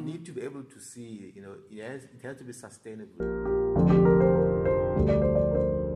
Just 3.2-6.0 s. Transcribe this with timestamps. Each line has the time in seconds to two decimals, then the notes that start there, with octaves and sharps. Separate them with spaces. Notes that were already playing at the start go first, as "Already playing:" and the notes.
Already playing: A#1 A#2 F3 G4 A#4
3.45 G4
3.75 F1 F2 D3
3.90 G4
4.05 A#4
4.20 C5
4.35 A#4
4.65 C5
4.95 D2 D3 G3
5.09 D5
5.22 C5
5.35 D5
5.51 A#4
5.55 C5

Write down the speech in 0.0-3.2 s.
need to be able to see, you know, it has, it has to be sustainable